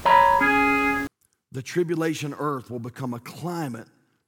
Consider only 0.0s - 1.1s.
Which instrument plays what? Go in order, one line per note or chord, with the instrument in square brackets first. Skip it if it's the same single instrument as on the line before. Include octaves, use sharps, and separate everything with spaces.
[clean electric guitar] C#5 A#5 B5
[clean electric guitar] C#4 [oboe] G#4